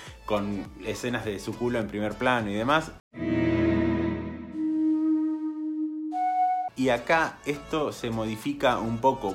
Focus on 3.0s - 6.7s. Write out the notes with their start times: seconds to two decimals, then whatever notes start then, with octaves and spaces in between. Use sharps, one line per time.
3.16 E2 A#2 F#3 G#3 D#4 E4
4.54 D#4
6.13 F#5